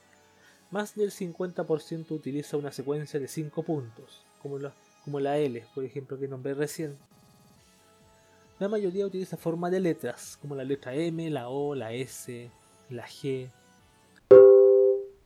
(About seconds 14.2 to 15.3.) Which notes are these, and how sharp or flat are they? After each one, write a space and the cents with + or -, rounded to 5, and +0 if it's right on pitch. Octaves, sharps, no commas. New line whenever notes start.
G4 +15 C5 -45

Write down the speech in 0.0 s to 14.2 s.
Más del 50% utiliza una secuencia de 5 puntos, como la, como la L, por ejemplo, que nombré recién. La mayoría utiliza forma de letras, como la letra M, la O, la S, la G,